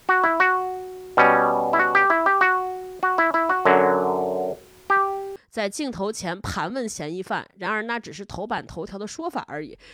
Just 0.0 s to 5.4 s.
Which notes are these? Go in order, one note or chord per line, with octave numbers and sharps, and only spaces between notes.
F#4
E4
F#4
B2 G3 C#4
E4
F#4
G4
E4
G4
F#4
F#4
E4
E4
F#4
F#2 D3 F#3
G4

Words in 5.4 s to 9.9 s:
在镜头前盘问嫌疑犯。然而那只是头版头条的说法而已。